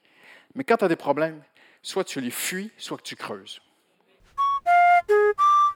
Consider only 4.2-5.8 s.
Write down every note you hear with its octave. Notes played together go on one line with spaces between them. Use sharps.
C#6
F5
G#4
D6